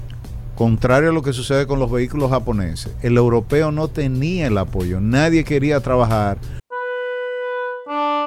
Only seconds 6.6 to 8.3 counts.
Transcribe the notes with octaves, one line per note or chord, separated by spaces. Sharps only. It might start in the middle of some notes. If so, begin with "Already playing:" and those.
B4
D4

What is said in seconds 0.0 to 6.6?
contrario a lo que sucede con los vehículos japoneses, el europeo no tenía el apoyo. Nadie quería trabajar